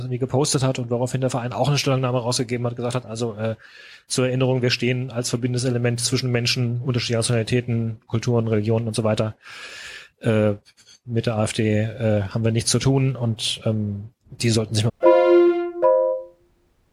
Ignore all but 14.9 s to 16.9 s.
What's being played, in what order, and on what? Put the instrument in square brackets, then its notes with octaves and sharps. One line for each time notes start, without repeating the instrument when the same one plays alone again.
[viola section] F4 [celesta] C5 D#5 B5
[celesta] C5 D#5 B5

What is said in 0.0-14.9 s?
irgendwie gepostet hat und woraufhin der Verein auch eine Stellungnahme rausgegeben hat, gesagt hat, also äh, zur Erinnerung, wir stehen als verbindendes Element zwischen Menschen, unterschiedlicher Nationalitäten, Kulturen, Religionen und so weiter. Äh, mit der AfD äh, haben wir nichts zu tun und ähm, die sollten sich mal